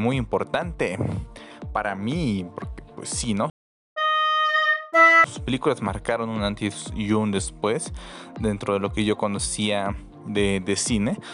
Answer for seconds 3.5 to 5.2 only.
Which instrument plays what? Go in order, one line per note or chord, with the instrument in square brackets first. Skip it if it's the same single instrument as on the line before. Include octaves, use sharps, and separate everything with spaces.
[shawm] D#5
[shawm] E4 [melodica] E5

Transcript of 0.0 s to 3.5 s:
muy importante para mí, porque pues ¿no?